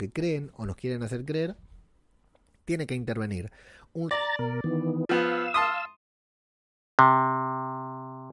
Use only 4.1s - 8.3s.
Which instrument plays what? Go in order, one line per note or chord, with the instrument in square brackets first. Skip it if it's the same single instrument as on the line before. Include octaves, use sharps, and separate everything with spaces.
[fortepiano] D5 [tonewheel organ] A#5 A6
[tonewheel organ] B2 A#4
D#3 E3 B3
[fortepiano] F3 B3 [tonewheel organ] F5 E6
[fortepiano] A5 C6 D#6
[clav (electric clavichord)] C3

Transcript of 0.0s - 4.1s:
que creen o nos quieren hacer creer, tiene que intervenir. Un